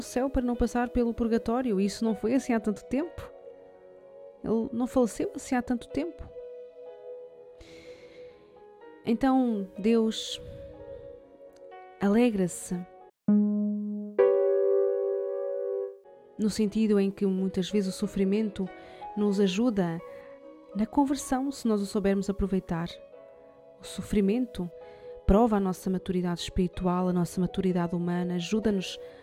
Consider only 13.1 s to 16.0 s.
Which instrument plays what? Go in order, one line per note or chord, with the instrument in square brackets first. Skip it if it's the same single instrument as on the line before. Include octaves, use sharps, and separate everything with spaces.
[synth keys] G#3
G4 B4 C#5